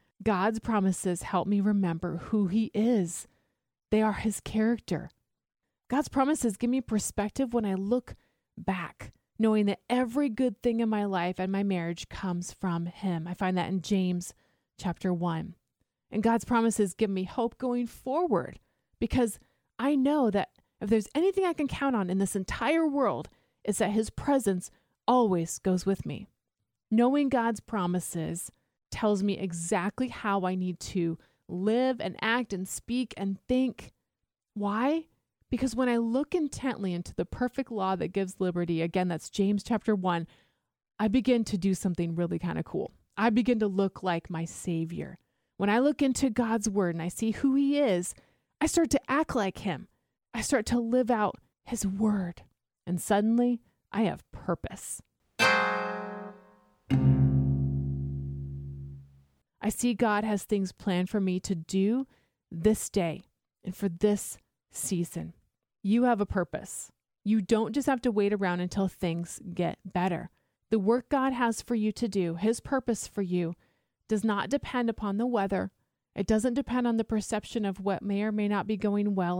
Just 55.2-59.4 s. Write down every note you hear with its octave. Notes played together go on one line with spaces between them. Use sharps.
F#3 G#3 C5 D#5 G5 A5
C#2 C3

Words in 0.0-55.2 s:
God's promises help me remember who He is, they are His character. God's promises give me perspective when I look back, knowing that every good thing in my life and my marriage comes from Him. I find that in James chapter 1. And God's promises give me hope going forward because I know that if there's anything I can count on in this entire world, it's that His presence always goes with me. Knowing God's promises tells me exactly how I need to live and act and speak and think. Why? Because when I look intently into the perfect law that gives liberty, again, that's James chapter 1, I begin to do something really kind of cool. I begin to look like my Savior. When I look into God's Word and I see who He is, I start to act like Him. I start to live out His Word. And suddenly, I have purpose.